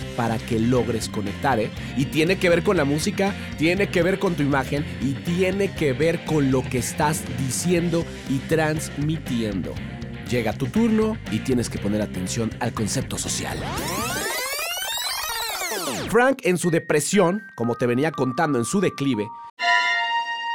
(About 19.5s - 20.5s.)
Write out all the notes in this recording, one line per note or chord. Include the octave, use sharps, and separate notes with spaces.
F5 B5 F6 A6 A#6 C7
A#5